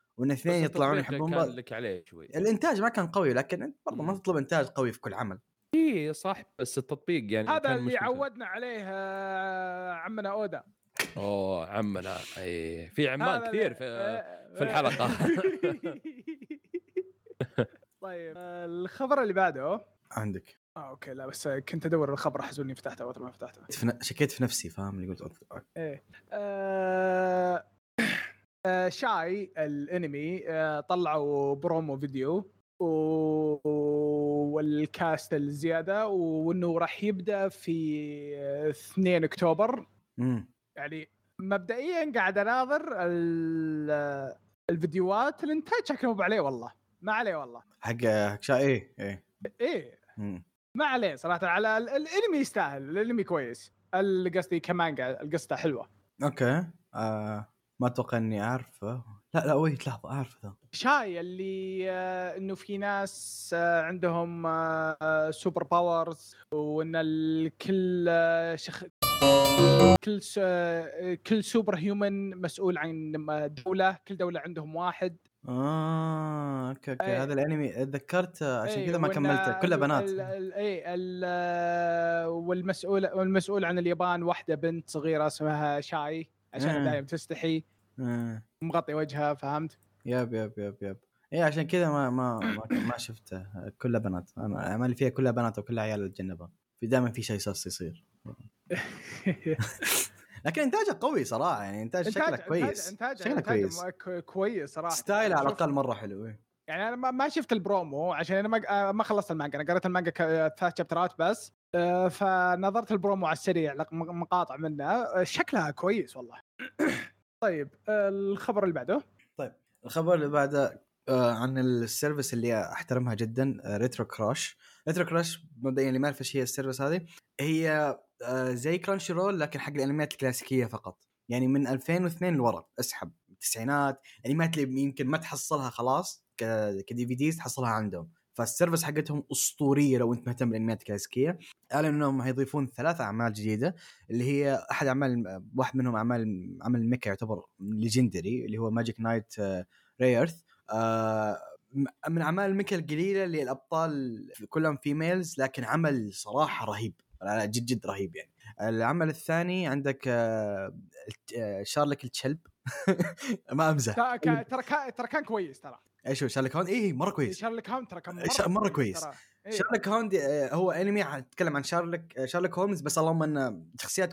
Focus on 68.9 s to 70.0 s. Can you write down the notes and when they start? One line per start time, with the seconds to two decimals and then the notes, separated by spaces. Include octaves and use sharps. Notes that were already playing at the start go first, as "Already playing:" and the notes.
69.03 D5
69.22 C#3
69.45 D5
69.58 C#2
69.79 F#2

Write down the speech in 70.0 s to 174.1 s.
كل س... آه، كل superhuman مسؤول عن دولة. كل دولة عندهم واحد. آه أوكي أوكي. أي. هذا الأنمي تذكرت عشان إيه، كذا ما كملته. كله ال- بنات. اي ال- آه، والمسؤول والمسؤول عن اليابان واحدة بنت صغيرة اسمها شاي عشان مم. دائما تستحي. آه. مغطي وجهها فهمت؟ yep yep yep yep. إيه عشان كذا ما ما ما, ما شفته. كله بنات. أنا الاعمال اللي فيها كلها بنات وكلها عيال اتجنبها في دائما في شيء صص يصير. لكن إنتاجه قوي صراحة يعني إنتاج شكله كويس. انتاج شكله انتاج كويس. كويس صراحة. style على الأقل مرة حلو إيه. يعني أنا ما- شفت البرومو عشان أنا ما آه، ما خلصت المانجا. أنا قريت المانجا ك- ثلاث chapterات بس. آه، فنظرت البرومو على السريع مقاطع منه. آه، شكلها كويس والله. طيب الخبر اللي بعده؟ الخبر اللي بعده آه، عن ال service اللي احترمها جدا آه، ريترو كراش. ريترو كراش مبدئيا اللي ما يعرف إيش هي ال service هذه هي آه، زي كرانشي رول لكن حق الانميات الكلاسيكية فقط. يعني من 2002 لورا أسحب. التسعينات الانميات اللي يمكن ما تحصلها خلاص كدي DVDs تحصلها عندهم. فال service حقتهم أسطورية لو أنت مهتم بالانميات الكلاسيكيه اعلنوا إنهم حيضيفون ثلاث أعمال جديدة اللي هي أحد أعمال واحد منهم أعمال عمل mecha يعتبر legendary اللي هو Magic Knight ري ايرث من أعمال ميكا القليلة اللي الأبطال كلهم females لكن عمل صراحة رهيب. جد جد رهيب يعني. العمل الثاني عندك آه آه، شارلوك الكلب. ما أمزح. ترى ترى كان كويس ترى. إيش هو شارلوك هاوند إيه مرة كويس. شارلوك هوم ترى كان ش- مرة كويس. إيه. شارلوك هاوند آه، هو أنمي يتكلم عن شارلوك آه، شارلوك هولمز بس اللهم إن شخصيات